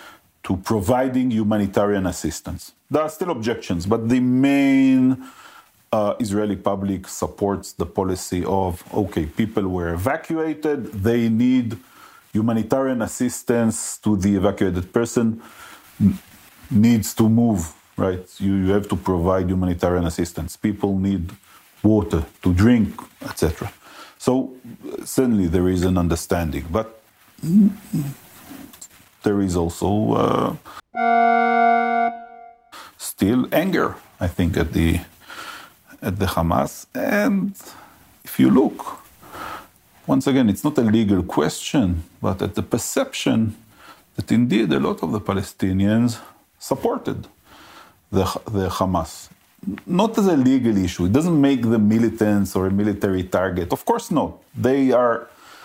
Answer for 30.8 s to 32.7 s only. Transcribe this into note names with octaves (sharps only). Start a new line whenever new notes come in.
A#3 F5 F#5